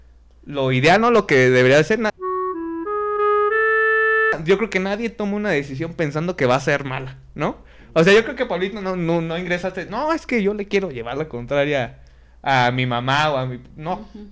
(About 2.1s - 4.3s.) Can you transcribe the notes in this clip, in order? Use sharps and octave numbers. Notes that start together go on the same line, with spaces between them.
F#4
E4
G#4
G#4
A4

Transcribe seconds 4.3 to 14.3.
Yo creo que nadie toma una decisión pensando que va a ser mala, ¿no? O sea, yo creo que Pablito no, no, no ingresaste. No, es que yo le quiero llevar la contraria a mi mamá o a mi. No,